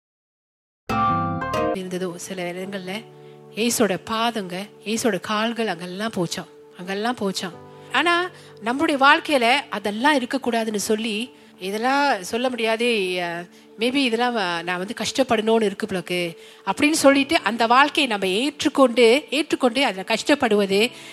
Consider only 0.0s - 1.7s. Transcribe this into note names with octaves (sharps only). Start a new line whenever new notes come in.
C2 A2 A3 C4 F5 D6
G2 E3 B3
D#1 C5
A#3 D#4